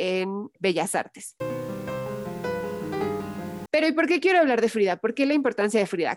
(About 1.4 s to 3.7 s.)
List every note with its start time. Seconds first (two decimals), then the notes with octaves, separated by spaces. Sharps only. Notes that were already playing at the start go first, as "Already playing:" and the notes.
Already playing: B2 D#3 C5
1.50 B3
1.68 G3
1.87 C3 C5
2.06 G#3
2.25 F3
2.44 G2 B4
2.63 G#3
2.81 D#3
2.92 G4
3.01 G2 G#4
3.20 G#3
3.38 F3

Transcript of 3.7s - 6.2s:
Pero ¿y por qué quiero hablar de Frida? ¿Por qué la importancia de Frida?